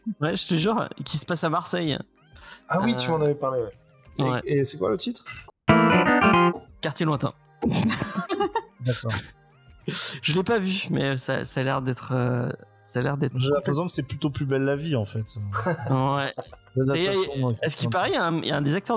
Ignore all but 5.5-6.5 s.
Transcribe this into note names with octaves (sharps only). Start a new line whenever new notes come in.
E3 A3 A#3 E4
F3 F#3 D4 E4 B4
B3 D4 D#4
G3 A3 F4 G4
F3 F4 G4 G#5 C6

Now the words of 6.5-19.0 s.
Quartier lointain. D'accord. Je l'ai pas vu, mais ça, ça a l'air d'être. euh, ça a l'air d'être. J'ai l'impression que c'est plutôt plus belle la vie en fait. Ouais. L'adaptation, donc, Est-ce qu'il paraît, il y, a un, il y a un des acteurs